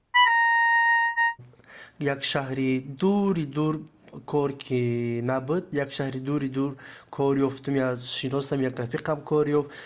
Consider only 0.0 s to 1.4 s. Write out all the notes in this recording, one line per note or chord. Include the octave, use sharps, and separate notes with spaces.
B5
A#5
A#5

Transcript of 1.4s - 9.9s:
як шаҳри дури дур кор ки набуд як шаҳри дури дур кор ёфтум. Шиносам як рафиқам кор ёфт.